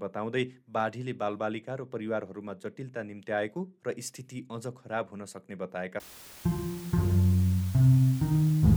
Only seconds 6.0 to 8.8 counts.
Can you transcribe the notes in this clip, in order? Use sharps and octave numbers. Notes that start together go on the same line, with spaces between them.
F3
F#2 F3
C3
D#3
B1 E2 G#2 G#3